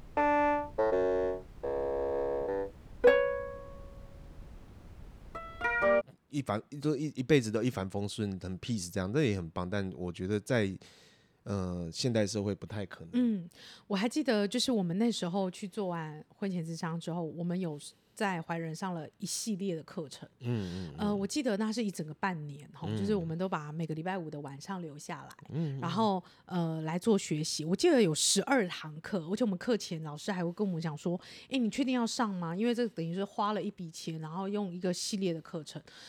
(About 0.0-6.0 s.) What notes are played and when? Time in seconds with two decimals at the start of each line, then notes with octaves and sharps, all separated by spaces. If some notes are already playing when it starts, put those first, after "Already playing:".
0.17 D4
0.78 A2
0.91 F#2
1.63 C#2
2.47 G2
3.04 B4 C#5
5.35 E5
5.61 A#4 F5
5.82 G3 A#3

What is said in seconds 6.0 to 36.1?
一帆就一一辈子都一帆风顺，很 peace 这样，这也很棒，但我觉得在 呃现代社会不太可能。嗯，我还记得，就是我们那时候去做完婚前智商之后，我们有。在怀仁上了一系列的课程，嗯嗯，呃，我记得那是一整个半年哈，嗯、就是我们都把每个礼拜五的晚上留下来，嗯，然后呃来做学习。我记得有十二堂课，而且我们课前老师还会跟我们讲说，哎，你确定要上吗？因为这等于是花了一笔钱，然后用一个系列的课程，